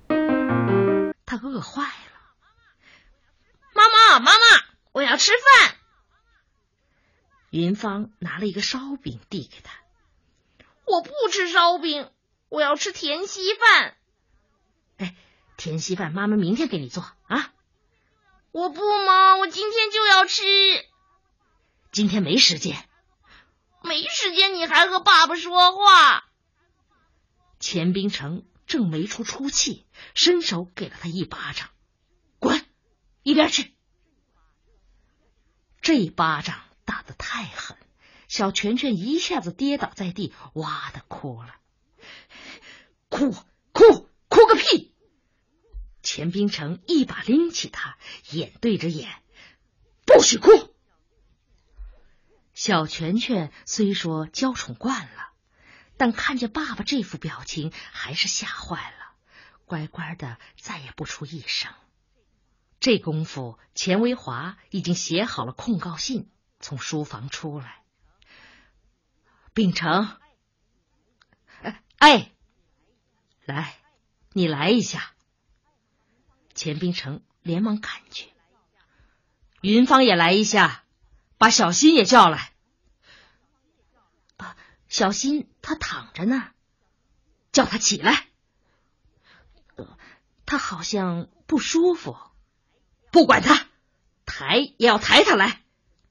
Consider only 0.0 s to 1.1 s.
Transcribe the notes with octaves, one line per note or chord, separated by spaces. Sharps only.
D#4
C4
A#2
G3
D#4